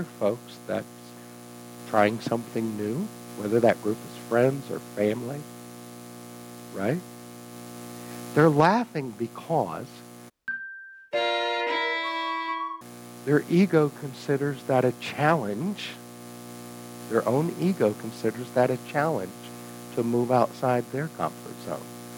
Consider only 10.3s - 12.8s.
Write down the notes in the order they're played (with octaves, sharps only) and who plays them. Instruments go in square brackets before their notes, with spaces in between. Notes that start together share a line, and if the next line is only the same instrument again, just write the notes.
[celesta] G6
[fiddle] F4 [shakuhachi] A#4 [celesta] D5
[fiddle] E4
[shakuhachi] C#6